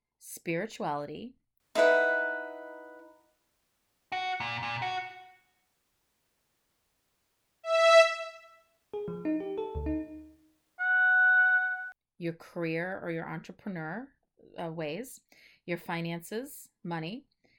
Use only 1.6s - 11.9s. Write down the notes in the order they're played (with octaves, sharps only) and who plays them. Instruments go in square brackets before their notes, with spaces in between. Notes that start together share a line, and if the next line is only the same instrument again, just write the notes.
[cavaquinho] D#4 E4 B4 F#5
[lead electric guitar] F#4
A#2
A#2
F#4
[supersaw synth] E5
[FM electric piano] G#4
F3
D#4
G4
A4
D2
D#4
[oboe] F#5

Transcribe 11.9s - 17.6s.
your career or your entrepreneur uh, ways, your finances, money,